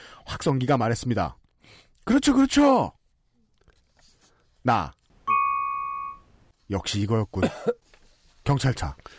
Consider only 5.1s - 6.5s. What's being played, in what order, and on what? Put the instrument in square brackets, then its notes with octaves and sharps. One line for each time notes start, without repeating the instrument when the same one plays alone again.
[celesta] C#6 D6 C#7 D#7